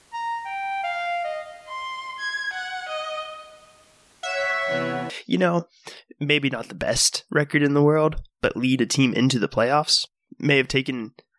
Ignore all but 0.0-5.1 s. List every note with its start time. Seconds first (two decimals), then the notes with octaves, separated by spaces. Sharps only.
0.13 A#5
0.45 G5
0.84 F5
1.24 D#5
1.67 C6
2.19 G#6
2.53 F#5
2.88 D#5
4.23 C#5 E5 F#5
4.68 C3 E3 B3 F#5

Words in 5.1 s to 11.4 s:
you know, maybe not the best record in the world, but lead a team into the playoffs. May have taken